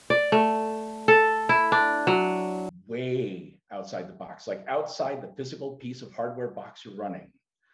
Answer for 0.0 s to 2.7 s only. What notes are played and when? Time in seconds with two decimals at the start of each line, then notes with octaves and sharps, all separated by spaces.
0.10 D5
0.32 A3
1.08 A4
1.49 E4
1.72 D4
2.07 F#3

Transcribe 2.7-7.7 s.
way outside the box, like outside the physical piece of hardware box you're running.